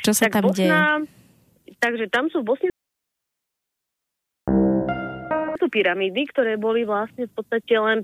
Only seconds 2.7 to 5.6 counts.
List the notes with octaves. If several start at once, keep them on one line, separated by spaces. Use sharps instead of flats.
C2
F5
D#4